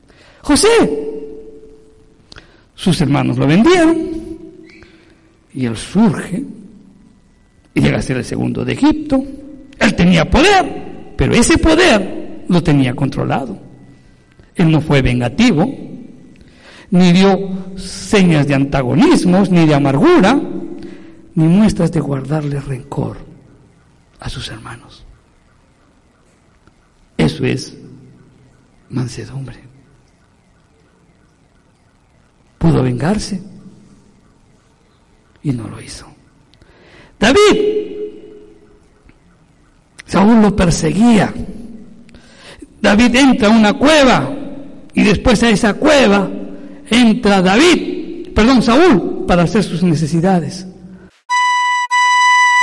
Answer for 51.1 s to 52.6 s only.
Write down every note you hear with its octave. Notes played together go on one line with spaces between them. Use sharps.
B5
B5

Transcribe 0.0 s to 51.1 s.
José, sus hermanos lo vendieron, y él surge y llega a ser el segundo de Egipto. Él tenía poder, pero ese poder lo tenía controlado. Él no fue vengativo, ni dio señas de antagonismos, ni de amargura, ni muestras de guardarle rencor a sus hermanos. Eso es mansedumbre. Pudo vengarse, y no lo hizo. David, Saúl lo perseguía. David entra a una cueva y después a esa cueva entra David, perdón, Saúl, para hacer sus necesidades.